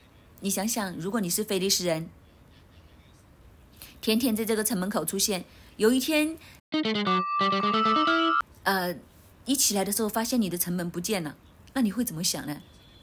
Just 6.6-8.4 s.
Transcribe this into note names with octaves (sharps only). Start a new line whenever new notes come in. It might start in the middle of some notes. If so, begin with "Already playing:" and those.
D#4
A3
G#3
F#3 D6
G3
G3
D6
G#3
D#6
A3 E6
A3
D#4
E4 F6